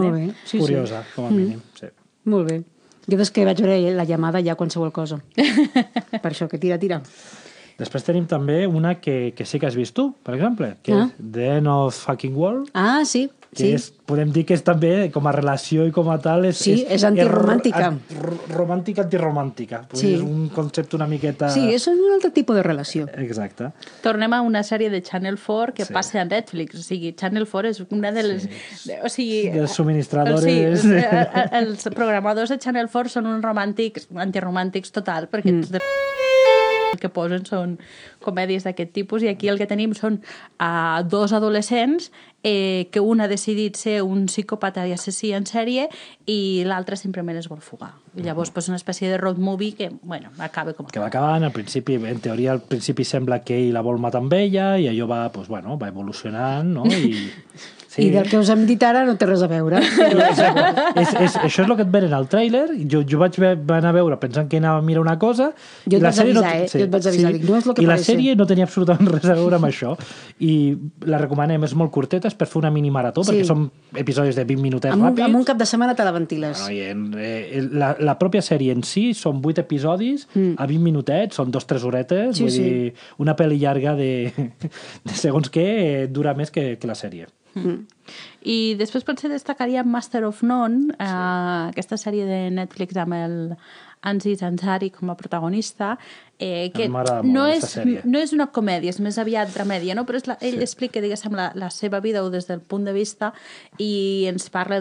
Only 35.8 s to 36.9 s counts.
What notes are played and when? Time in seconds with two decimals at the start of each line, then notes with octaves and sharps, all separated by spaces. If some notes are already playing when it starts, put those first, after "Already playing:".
Already playing: C#5
36.16 C5
36.45 A4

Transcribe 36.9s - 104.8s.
el que posen són comèdies d'aquest tipus, i aquí el que tenim són uh, dos adolescents eh, que un ha decidit ser un psicòpata i assassí en sèrie i l'altre simplement es vol fugar. I llavors, pues, una espècie de road movie que, bueno, acaba com que va acabant, al principi, en teoria, al principi sembla que ell la vol matar amb ella i allò va, pues, bueno, va evolucionant, no? I, Sí. I del que us hem dit ara no té res a veure. és, és, això és el que et venen al tràiler, jo, jo vaig anar a veure pensant que anava a mirar una cosa... Jo et la vaig sèrie avisar, eh? Jo et vaig avisar, dic, no és lo que I la parece. sèrie no tenia absolutament res a veure amb això. I la recomanem, és molt curteta, és per fer una mini marató, Sí. perquè són episodis de 20 minutets amb, un, ràpids. amb un cap de setmana te la ventiles. Bueno, i en, eh, la, la pròpia sèrie en si són 8 episodis mm. a 20 minutets, són dos tres horetes, Sí, vull sí. dir, una pel·li llarga de, de segons què eh, dura més que, que la sèrie. I després potser destacaria Master of None, eh, aquesta sèrie de Netflix amb el Anziz Ansari com a protagonista, eh, que no és, sèrie. no és una comèdia, és més aviat dramèdia, no? però és la, ell sí. explica diguéssim, la, la seva vida o des del punt de vista i ens parla,